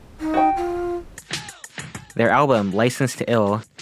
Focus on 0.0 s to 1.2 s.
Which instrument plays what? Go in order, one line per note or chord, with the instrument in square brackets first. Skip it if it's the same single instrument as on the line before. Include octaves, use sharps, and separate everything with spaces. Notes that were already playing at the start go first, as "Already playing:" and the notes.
[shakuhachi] D#4
[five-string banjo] F#4 G5
[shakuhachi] F4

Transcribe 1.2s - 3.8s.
Their album, Licensed to Ill,